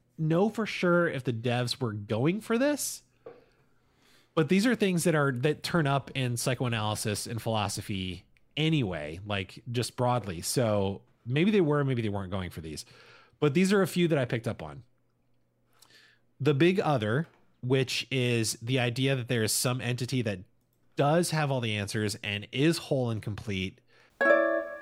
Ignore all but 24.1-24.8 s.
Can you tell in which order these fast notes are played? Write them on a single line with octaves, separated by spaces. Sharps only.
C#5 E4 D5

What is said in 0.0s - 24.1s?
know for sure if the devs were going for this but these are things that are that turn up in psychoanalysis and philosophy anyway like just broadly so maybe they were maybe they weren't going for these but these are a few that i picked up on the big other which is the idea that there is some entity that does have all the answers and is whole and complete